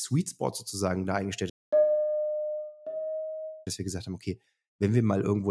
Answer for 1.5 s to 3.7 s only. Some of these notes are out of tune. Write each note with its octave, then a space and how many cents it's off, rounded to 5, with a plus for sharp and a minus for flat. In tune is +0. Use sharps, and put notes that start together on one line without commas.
D#5 -45
D#5 +15